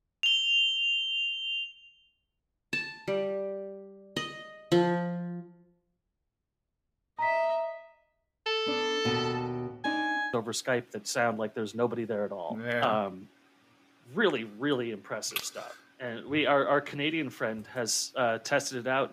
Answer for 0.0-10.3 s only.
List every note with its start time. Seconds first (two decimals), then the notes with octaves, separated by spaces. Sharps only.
0.23 F7 G7
2.73 A5
3.08 G3
4.16 D#5
4.72 F3
7.19 D#5 E5 A#5 B6
8.47 A4
8.66 B3 D4
9.05 D#2 B2
9.84 C4 D4 D#4 G#5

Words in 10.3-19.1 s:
over Skype that sound like there's nobody there at all. Yeah. Um, really, really impressive stuff. And we, our, our Canadian friend, has uh, tested it out